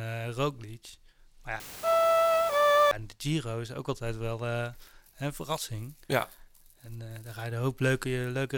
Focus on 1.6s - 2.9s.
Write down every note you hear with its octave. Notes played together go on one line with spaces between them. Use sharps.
E5
D5